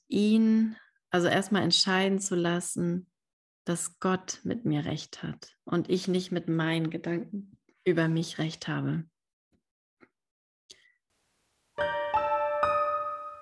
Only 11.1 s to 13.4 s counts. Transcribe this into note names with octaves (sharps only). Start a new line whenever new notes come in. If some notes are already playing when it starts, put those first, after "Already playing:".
D5 A#5 G6
D5 A5 E6
D#6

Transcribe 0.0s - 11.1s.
ihn, also erstmal entscheiden zu lassen, dass Gott mit mir recht hat und ich nicht mit meinen Gedanken über mich recht habe.